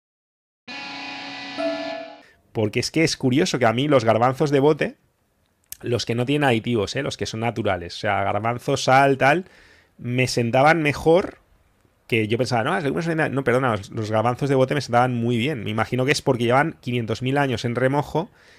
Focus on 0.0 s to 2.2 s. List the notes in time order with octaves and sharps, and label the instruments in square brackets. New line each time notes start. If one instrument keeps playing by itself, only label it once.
[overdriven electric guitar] B3 C#4
[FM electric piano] D4 E5 F5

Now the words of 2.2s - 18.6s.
porque es que es curioso que a mí los garbanzos de bote, los que no tienen aditivos, ¿eh? los que son naturales, o sea, garbanzos, sal, tal, me sentaban mejor que yo pensaba, no, las legumbres, no, perdona, los, garbanzos de bote me sentaban muy bien. Me imagino que es porque llevan 500.000 años en remojo